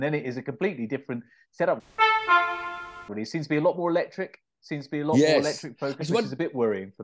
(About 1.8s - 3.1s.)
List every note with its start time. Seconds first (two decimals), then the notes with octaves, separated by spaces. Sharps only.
1.98 A4
2.27 F4